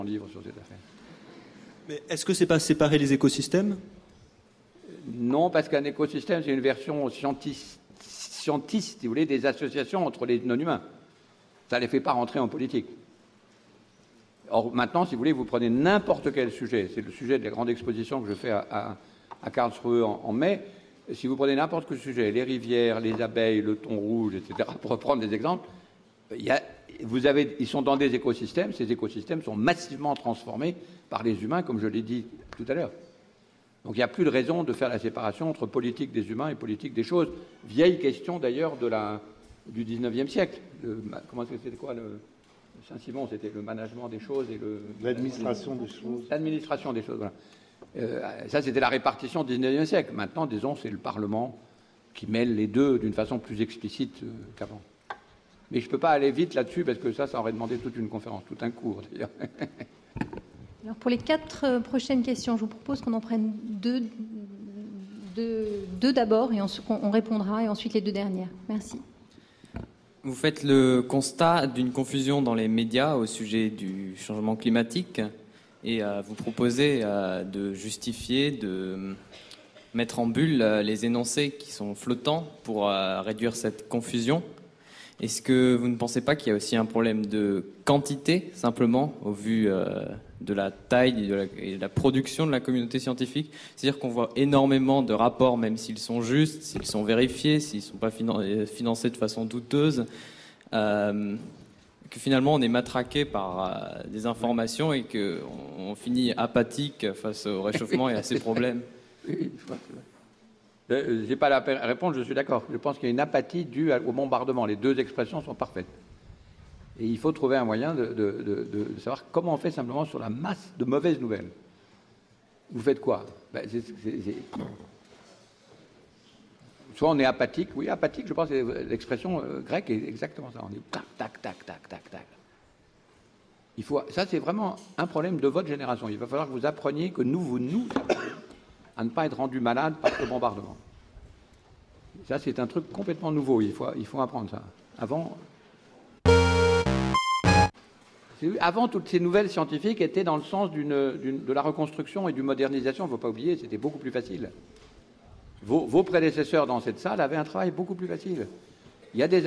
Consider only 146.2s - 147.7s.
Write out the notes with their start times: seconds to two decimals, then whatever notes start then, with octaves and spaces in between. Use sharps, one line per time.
146.26 F2 A#4
146.86 C2
147.14 C6
147.44 A#1 F#2 G#5